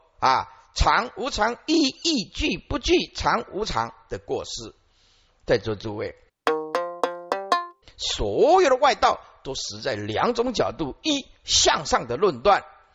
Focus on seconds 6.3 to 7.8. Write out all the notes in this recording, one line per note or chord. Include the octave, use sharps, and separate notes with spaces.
D#3
F3
F3
G3
F4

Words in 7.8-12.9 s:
所有的外道都死在两种角度：一向上的论断，